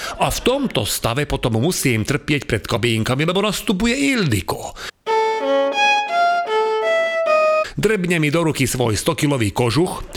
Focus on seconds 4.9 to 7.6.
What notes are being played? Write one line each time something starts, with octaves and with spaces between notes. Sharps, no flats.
A4
C#4
G#5
F5
A4
E5
D#5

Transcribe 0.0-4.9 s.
A v tomto stave potom musím trpieť pred kabínkami, lebo nastupuje Ildiko.